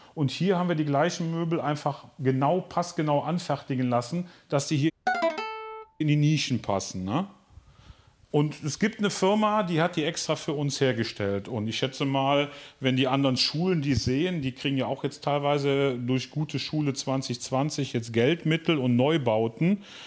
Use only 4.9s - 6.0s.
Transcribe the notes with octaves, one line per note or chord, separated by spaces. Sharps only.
F#5
F5
E4
D#4
A4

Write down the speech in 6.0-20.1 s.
in die Nischen passen. Ne? Und es gibt eine Firma, die hat die extra für uns hergestellt. Und ich schätze mal, wenn die anderen Schulen die sehen, die kriegen ja auch jetzt teilweise durch gute Schule 2020 jetzt Geldmittel und Neubauten.